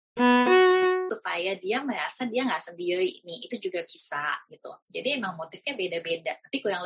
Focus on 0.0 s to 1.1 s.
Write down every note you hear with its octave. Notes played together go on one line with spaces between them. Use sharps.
B3
F#4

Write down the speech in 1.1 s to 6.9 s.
supaya dia merasa dia nggak sendiri nih itu juga bisa gitu jadi emang motifnya beda-beda tapi kurang